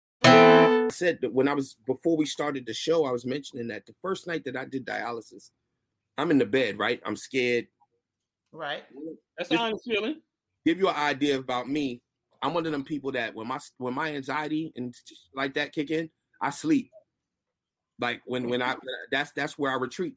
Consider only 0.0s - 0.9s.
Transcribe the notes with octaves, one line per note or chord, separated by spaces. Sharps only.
E3 B3 C4 A4